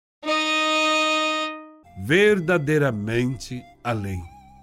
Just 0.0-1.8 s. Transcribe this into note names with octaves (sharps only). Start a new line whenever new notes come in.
D#4 D#5